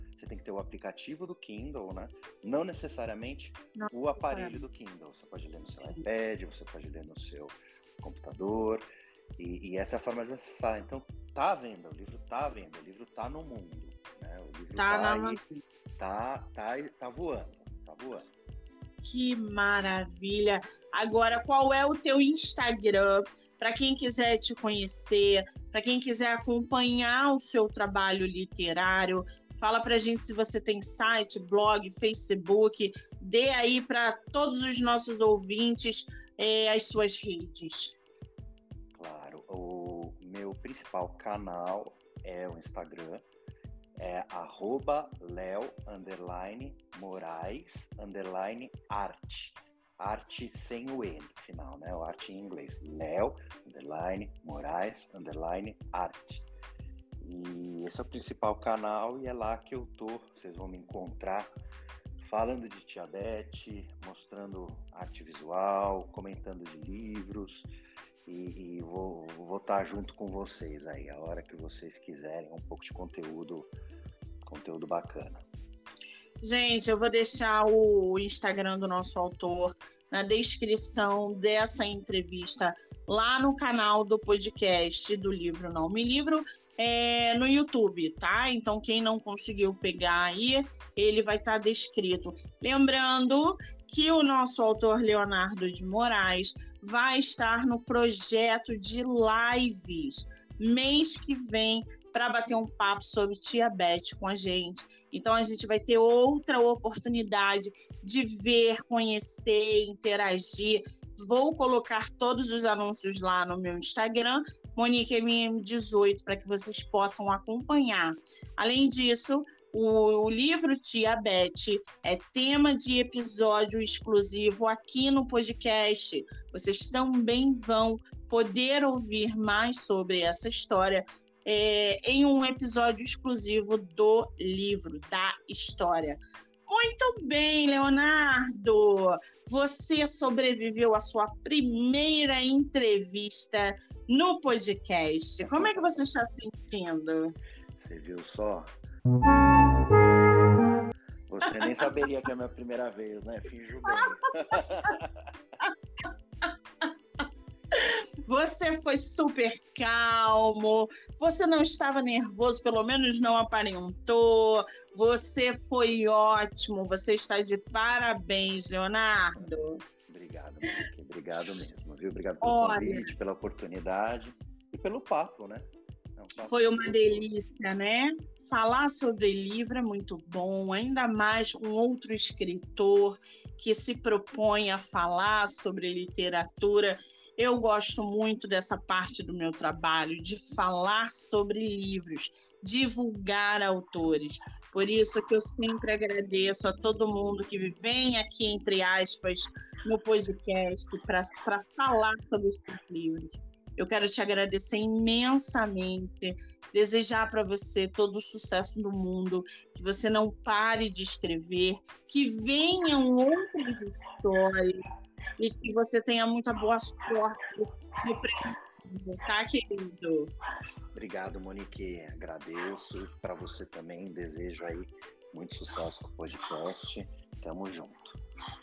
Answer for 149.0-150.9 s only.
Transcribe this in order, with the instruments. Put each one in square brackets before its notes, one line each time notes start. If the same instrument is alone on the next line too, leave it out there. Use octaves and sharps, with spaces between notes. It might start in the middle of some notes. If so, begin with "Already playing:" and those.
[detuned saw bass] B2
[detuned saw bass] B1 [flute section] C#4 A5
[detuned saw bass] C2
[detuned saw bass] G#2 [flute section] G#4 A#4
[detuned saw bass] A#3 [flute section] G5